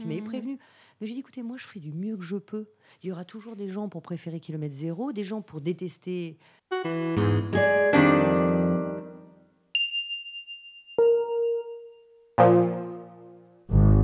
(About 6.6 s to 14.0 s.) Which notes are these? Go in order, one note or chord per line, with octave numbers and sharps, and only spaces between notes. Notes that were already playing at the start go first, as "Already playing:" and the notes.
F#4
E3
E2 G#2
G#3 G#4 D5
F2 D#3 G3 D4
F7
A#4
A#2 F3
G#1